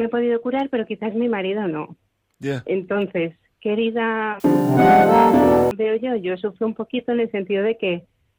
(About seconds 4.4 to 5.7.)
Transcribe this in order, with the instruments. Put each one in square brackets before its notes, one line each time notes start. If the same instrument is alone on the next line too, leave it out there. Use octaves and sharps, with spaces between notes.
[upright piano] D3 F3 G3
[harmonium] C3
[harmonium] G#2 F3 F#5 [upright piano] G3 C#4 D#4
[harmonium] A#3 A4
[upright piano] E2 D4 E4 [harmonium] B2